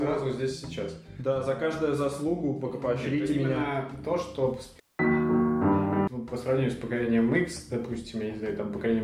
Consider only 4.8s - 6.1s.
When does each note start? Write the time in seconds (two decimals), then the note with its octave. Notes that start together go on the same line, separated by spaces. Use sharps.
4.99 D#2 D#3 F#3 B6
5.29 D#2 D#3 F#3
5.59 G1 G2 D#3 G3
5.92 D#3 G3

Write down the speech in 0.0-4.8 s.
Сразу здесь сейчас. Да, за каждую заслугу поощрите Это меня. то, что